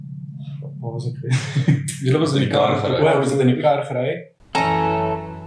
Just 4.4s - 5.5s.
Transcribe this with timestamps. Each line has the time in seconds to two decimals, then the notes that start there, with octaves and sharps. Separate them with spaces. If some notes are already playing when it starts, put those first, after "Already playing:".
4.55 F#2 E3 A3 C#4 A4 A#5